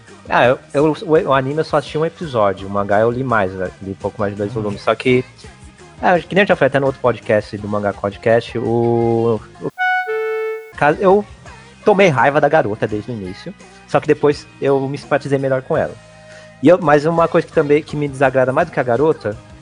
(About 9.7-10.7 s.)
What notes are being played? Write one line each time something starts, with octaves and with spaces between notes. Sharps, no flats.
F#5
A4